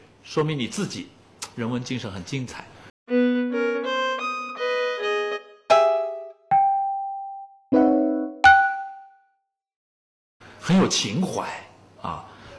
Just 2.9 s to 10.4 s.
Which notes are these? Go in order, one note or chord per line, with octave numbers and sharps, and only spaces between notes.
B3 B4
C#4 A#4
C5
D#6
B4 D#5
G#4 D#5
G4 G#4 E5
G5
C4 D#4 B4 C#5 E5 F#5
G5 F#6